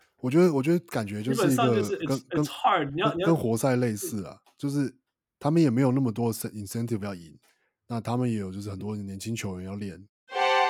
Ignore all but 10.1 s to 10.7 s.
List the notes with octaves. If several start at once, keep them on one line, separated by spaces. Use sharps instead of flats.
G4 C5 F#5 A5